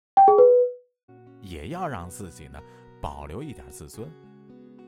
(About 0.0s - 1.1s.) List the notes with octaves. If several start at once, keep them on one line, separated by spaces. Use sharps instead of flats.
G5
G#4
B4